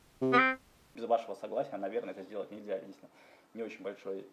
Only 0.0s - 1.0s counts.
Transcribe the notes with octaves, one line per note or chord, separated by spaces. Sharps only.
C3
B3
C4